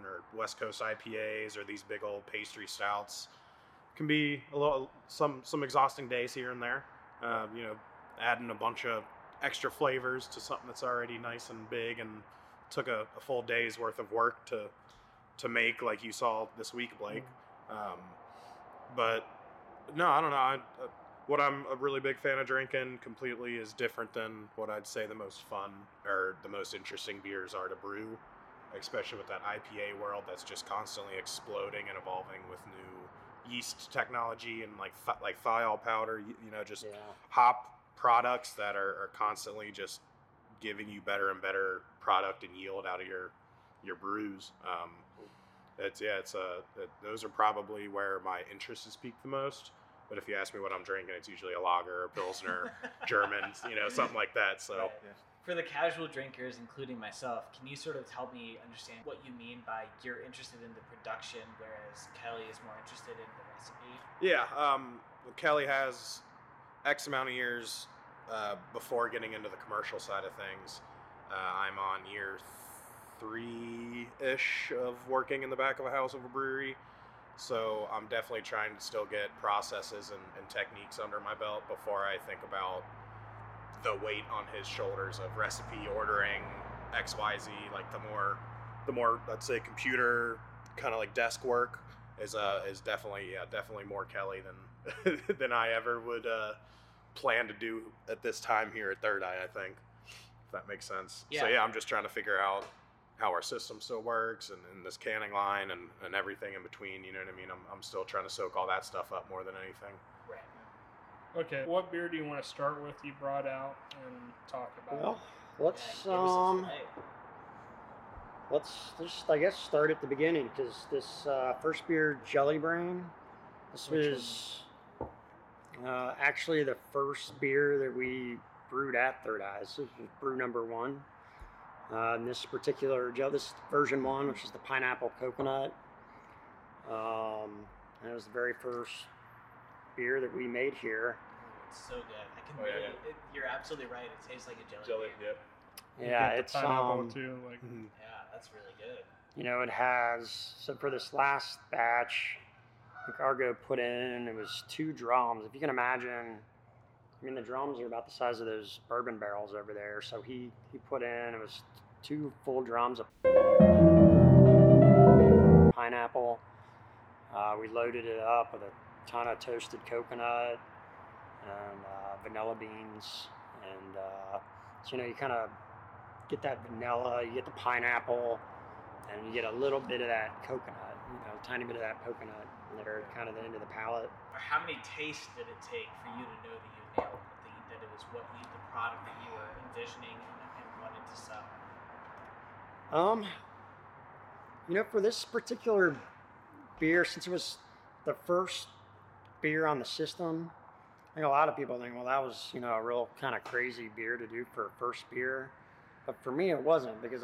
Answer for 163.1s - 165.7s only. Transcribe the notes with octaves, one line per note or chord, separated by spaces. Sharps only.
C5
C#5
D5
F2 D#5
E3
G1 D5
C3
G3 D5
D#5
E3
D5
C#3 D5
E5
G3
F5
F1 B4
A#4
F1
A#4
E2